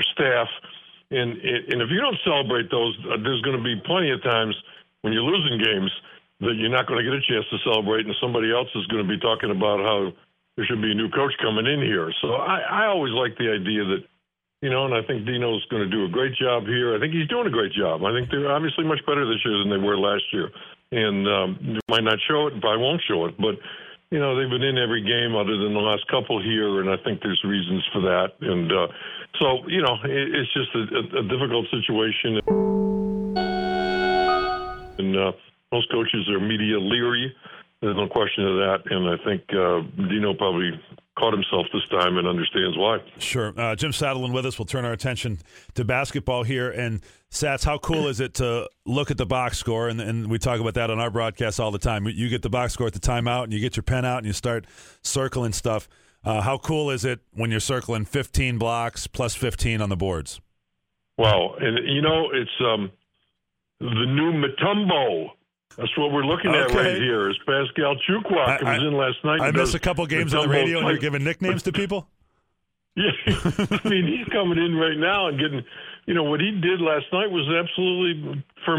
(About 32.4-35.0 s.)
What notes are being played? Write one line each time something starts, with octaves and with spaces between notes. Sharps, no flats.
G3 A4
F#4
D#6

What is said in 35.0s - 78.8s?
and uh, most coaches are media leery. There's no question of that, and I think uh, Dino probably caught himself this time and understands why. Sure. Uh, Jim Satalin with us. We'll turn our attention to basketball here. And Sats, how cool is it to look at the box score? And, and we talk about that on our broadcast all the time. You get the box score at the timeout, and you get your pen out, and you start circling stuff. Uh, how cool is it when you're circling 15 blocks plus 15 on the boards? Wow. And, you know, it's um, the new Mutombo. That's what we're looking at Okay. right here. Is Paschal Chukwu was in last night. I missed a couple games on the radio, and you're giving nicknames to people? Yeah, I mean he's coming in right now and getting, you know, what he did last night was absolutely for